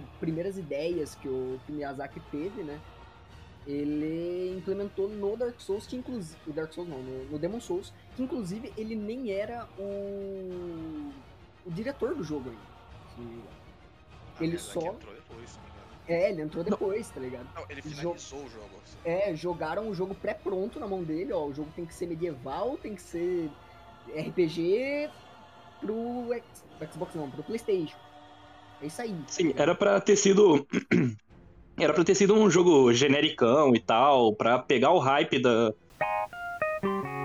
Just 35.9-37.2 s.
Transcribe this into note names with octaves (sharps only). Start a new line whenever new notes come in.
D#5 F#5 G#5 A#5 C6
F5
D#5
G3 G4 C6
C#3 F#4 G#4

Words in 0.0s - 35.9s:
primeiras ideias que o, que o Miyazaki teve, né? Ele implementou no Dark Souls, que inclusive. O Dark Souls não, no, no Demon Souls, que inclusive ele nem era o. o diretor do jogo ainda. não. Ah, Ele mas só- aqui entrou depois, não. É, ele entrou depois, tá ligado? Não, ele Jo- finalizou o jogo. assim. É, jogaram o jogo pré-pronto na mão dele, ó. O jogo tem que ser medieval, tem que ser RPG pro Xbox não, pro Playstation. É isso aí. Sim, era pra ter sido. Era pra ter sido um jogo genericão e tal, pra pegar o hype da.